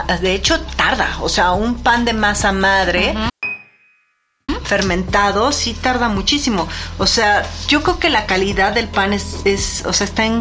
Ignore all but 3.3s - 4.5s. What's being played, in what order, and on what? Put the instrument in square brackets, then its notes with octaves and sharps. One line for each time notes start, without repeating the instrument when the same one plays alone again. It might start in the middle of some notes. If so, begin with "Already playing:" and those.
[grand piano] D#7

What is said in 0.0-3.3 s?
de hecho tarda. O sea, un pan de masa madre